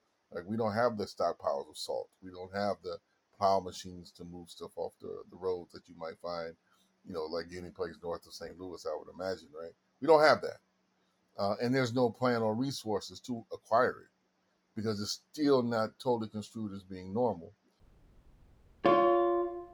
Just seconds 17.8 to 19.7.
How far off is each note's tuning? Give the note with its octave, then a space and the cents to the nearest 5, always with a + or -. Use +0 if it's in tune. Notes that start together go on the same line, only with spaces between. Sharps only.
F4 +0 C#5 +30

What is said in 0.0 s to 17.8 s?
Like, we don't have the stockpiles of salt. We don't have the plow machines to move stuff off the, the roads that you might find, you know, like any place north of St. Louis, I would imagine, right? We don't have that. Uh, and there's no plan or resources to acquire it because it's still not totally construed as being normal.